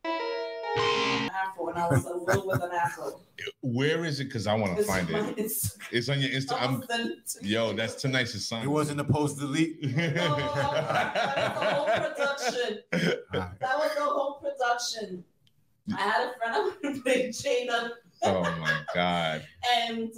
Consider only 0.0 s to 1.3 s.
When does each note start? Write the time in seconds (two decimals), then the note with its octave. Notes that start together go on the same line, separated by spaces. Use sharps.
0.04 E4 C#5
0.20 A#4
0.33 E5
0.64 G#4 A#4 G#5
0.77 C2 C6
0.94 A3 C#4